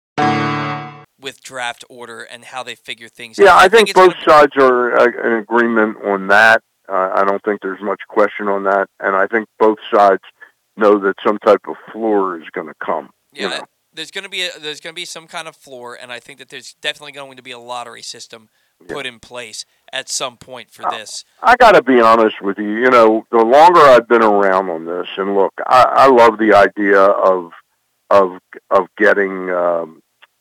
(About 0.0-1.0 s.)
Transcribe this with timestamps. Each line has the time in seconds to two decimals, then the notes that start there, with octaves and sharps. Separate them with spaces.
0.18 A2 D3 A#3 F#5